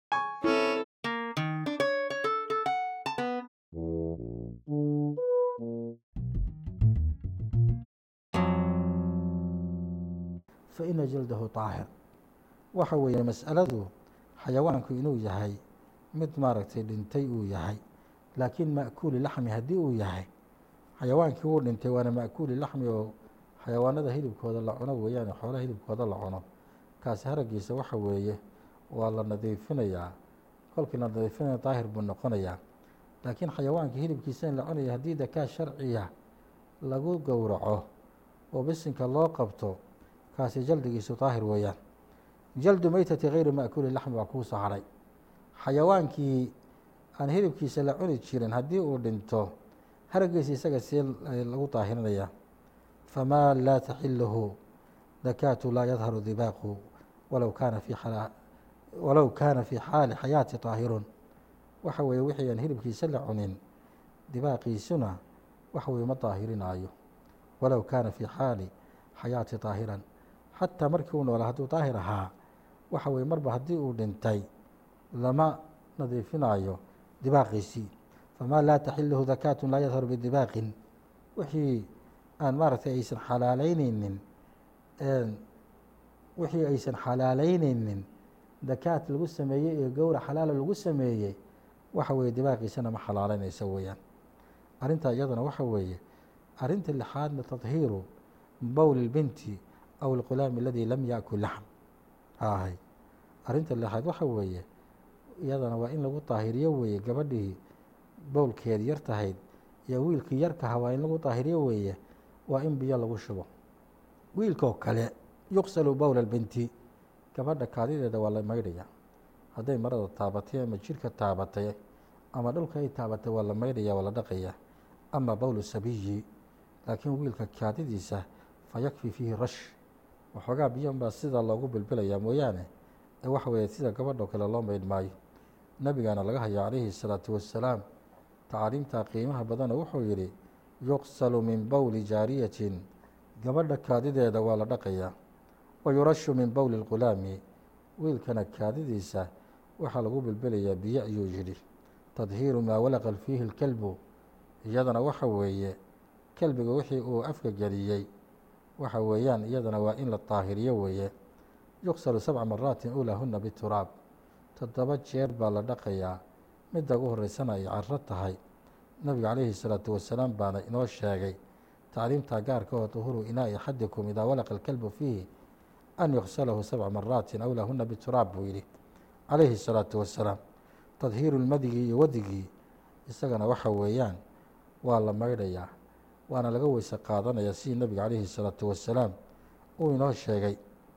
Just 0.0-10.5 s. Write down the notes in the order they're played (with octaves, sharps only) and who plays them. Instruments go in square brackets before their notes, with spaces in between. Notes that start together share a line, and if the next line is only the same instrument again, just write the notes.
[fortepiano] G#5 C#6
[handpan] C4 E4 [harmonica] C#4 [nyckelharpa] A4
[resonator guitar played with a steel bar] A#3
D#3
D4
C#5
C#5
A4
A4
F#5
A5
B3
[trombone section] E2
A#1
D3
B4
A#2
[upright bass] B1
F#1
D#3
F#2
A2
D#2
C#4
F#2
A2
A#2
A#3
[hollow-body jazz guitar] F2 F#3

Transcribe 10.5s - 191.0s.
fa ina jaldahu taahir. Waxa weeye mas'aladu xayawaanku inuu yahay mid maaragtay dhintay uu yahay. Laakiin ma'kuuli laxmi haddii uu yahay xayawaankii wuu dhintay waana ma'kuuli laxmi oo xayawaanada hilibkooda la cuno weeyaan xoolaha hilibkooda la cuno. Kaasi haragiisa waxa weeye waa la nadiifinayaa. Kolkii la nadiifinaya daahir buu noqonayaa. Laakiin xayawaanka hilibkiisa in la cunaya haddii dakaa sharciya lagu gowraco oo bisinka loo qabto kaasi jaldigiisu daahir weeyaan. Jaldu meytati gayri ma'kuuli laxmi waa kuu soo hadhay xayawaankii aan hilibkiisa la cuni jirin haddii uu dhinto haragiisa isaga see lagu daahirinayaa famaa laa taxiluhu dakaatu laa yadharu dibaaqu walow kaana fi walow kaana fii xaali xayaati طaahirun waxa weeye wixii aan hilibkiisa la cunin dibaaqiisuna waxa weye ma daahirinaayo walow kaana fii xaali xayaati طaahiran xataa markii uu noolaa hadduu daahir ahaa waxa weye marba haddii uu dhintay lama nadiifinayo dibaaqiisii famaa laa taxiluhu dakaatu laa yadharu bidibaaqin. Wixii aan maaragtay aysan xalaalayneynin wixii aysan xalaalayneynin dakaat lagu sameeyey iyo gowra xalaala lagu sameeyey waxa weeye dibaaqiisana ma xalaalaynayso weeyaan. Arrintaa iyadana waxa weeye arrinta lixaadna tadhiiru bowl ilbinti aw alqulaami aladi lam yaakul laxm. Haahay arrinta lixaad waxa weeye iyadana waa in lagu daahiriyo weeye gabadhii bowlkeed yar tahayd iyo wiilkii yarkaha waa in lagu daahiriyo weeye waa in biyo lagu shubo. Wiilkoo kale yuqsalu bowla binti gabadha kaadideeda waa la maydhaya. Hadday marada taabatay ama jirka taabatay ama dhulka ay taabatay waa la maydhaya waa la dhaqaya ama bowlu sabiyi laakiin wiilka kaadidiisa fa yakfi fiihi rash. Waxoogaa biyon baa sida loogu bilbilayaa mooyaane ee waxa weeye sida gabadhoo kale loo maydh maayo nebigaana laga haya calayhi الsalaatu wassalaam tacaaliimtaa qiimaha badana wuxuu yidhi yuqsalu min bowli jaariyatin gabadha kaadideeda waa la dhaqayaa wa yurashu min bowli اlqulaami wiilkana kaadidiisa waxaa lagu bilbilayaa biyo ayuu yidhi tadhiiru maa walaqa fiihi اlkelbu iyadana waxa weeye kelbiga wixii uu afka geliyey waxa weeyaan iyadana waa in la daahiriyo weeye yuqsalu sabca maraatin ulahuna bituraab toddoba jeer baa la dhaqayaa. Midda ugu horraysana ay carro tahay. Nabigu calayhi salaatu wasalaam baana inoo sheegay tacliimtaa gaarka oo duhuru inaa i xadikum idaa walaqa alkalbu fiihi an yuksalahu sabca maraatin aw lahuna bituraab buu yidhi. Calayhi salaatu wasalaam tadhiiru lmadigii iyo wadigii isagana waxa weeyaan waa la maydhayaa waana laga weyse qaadanayaa sidii nabigu calayhi salaatu wasalaam. Uu inoo sheegay